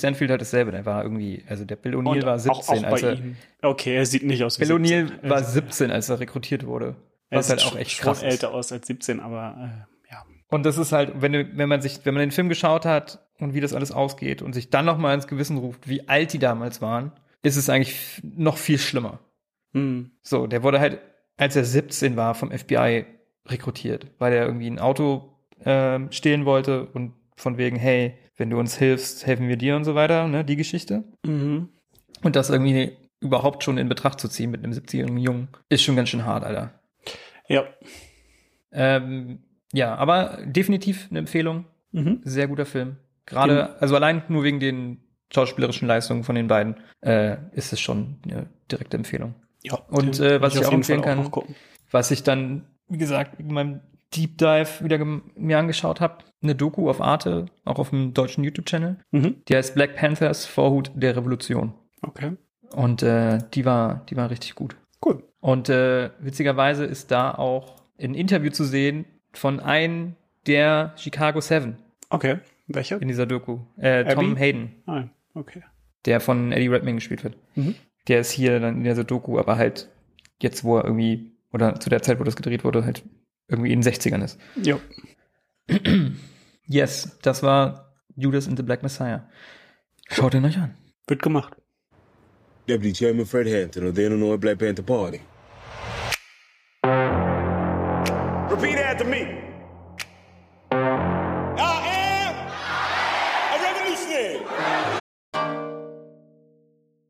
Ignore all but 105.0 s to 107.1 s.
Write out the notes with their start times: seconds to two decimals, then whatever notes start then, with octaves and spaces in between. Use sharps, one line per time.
105.34 D#3 A#3 D4 G4 C5 D5